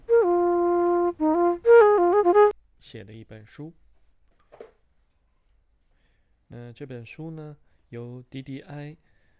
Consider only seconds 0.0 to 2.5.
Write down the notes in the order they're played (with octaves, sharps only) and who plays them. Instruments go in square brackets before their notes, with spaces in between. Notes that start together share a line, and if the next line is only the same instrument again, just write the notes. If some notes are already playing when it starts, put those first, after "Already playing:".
[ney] A#4
F4
D#4
F4
A#4
G#4
F4
G#4
F4
G#4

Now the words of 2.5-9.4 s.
写的一本书。那这本书呢，由 D.D.I.